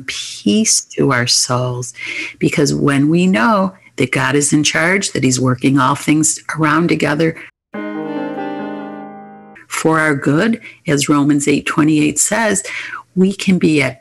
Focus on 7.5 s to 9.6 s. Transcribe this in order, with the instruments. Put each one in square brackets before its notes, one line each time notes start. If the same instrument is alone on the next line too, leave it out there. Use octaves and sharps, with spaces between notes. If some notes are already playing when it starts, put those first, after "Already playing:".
[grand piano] G#3 [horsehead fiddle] D#4
[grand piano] D#3
[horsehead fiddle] D4
[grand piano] C4
[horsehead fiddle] D4 [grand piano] G4
[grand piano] G#3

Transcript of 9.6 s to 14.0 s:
for our good, as Romans 8 28 says, we can be at